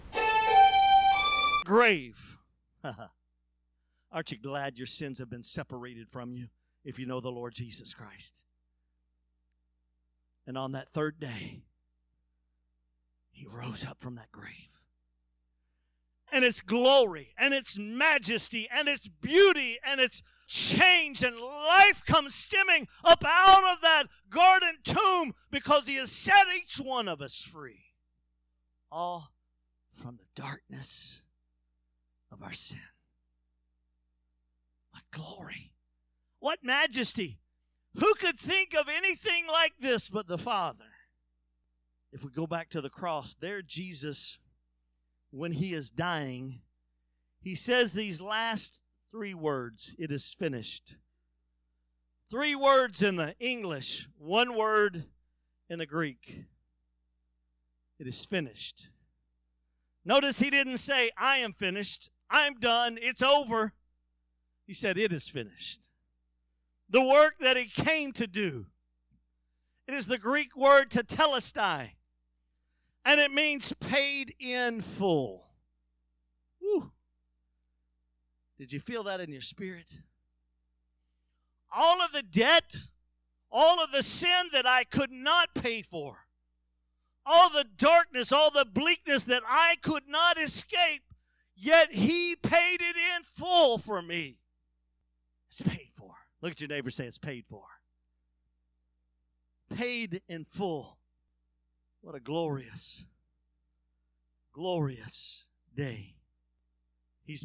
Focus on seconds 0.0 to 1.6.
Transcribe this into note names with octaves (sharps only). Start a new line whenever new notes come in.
A4
G5
D6